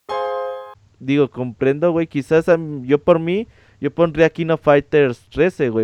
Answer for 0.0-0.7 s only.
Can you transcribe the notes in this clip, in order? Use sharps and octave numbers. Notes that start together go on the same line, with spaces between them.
G#4 C5 F5 G#5 C6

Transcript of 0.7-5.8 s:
digo, comprendo, güey. Quizás a yo por mí, yo pondría Kino Fighters 13, güey.